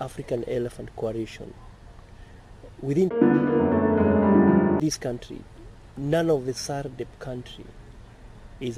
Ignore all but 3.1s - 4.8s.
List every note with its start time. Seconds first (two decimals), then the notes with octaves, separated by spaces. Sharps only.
3.11 A#3
3.21 D3 B3
3.47 A#3
3.59 F#2
3.72 A3
3.97 F#2 G#3
4.22 G3
4.35 D3
4.47 F3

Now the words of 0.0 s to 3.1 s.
African Elephant Coalition. Within